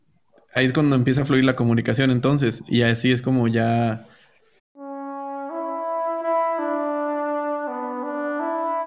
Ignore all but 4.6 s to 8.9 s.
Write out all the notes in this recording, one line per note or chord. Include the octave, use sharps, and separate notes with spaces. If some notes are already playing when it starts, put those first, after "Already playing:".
C#4
E4
E4
D4
B3
D4
E4